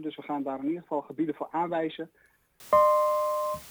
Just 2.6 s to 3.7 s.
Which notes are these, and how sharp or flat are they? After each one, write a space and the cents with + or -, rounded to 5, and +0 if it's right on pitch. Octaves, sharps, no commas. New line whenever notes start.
D#5 -45 C6 +0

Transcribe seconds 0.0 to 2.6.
Dus we gaan daar in ieder geval gebieden voor aanwijzen